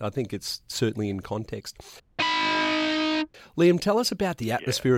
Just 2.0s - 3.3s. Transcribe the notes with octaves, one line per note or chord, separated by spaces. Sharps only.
D#4 B5